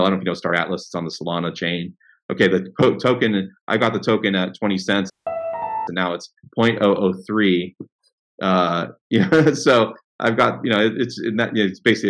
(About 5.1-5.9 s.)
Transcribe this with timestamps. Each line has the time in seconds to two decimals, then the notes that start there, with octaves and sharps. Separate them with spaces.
5.27 E5
5.53 A#5
5.62 A5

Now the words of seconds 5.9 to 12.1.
and now it's 0.003. Uh, you know, so I've got you know it's that, you know, it's basically